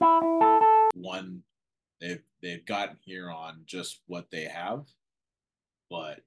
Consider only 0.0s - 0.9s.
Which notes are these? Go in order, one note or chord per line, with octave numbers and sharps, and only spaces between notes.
E4
E4
A4
A4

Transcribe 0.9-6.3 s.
won they've they've gotten here on just what they have, but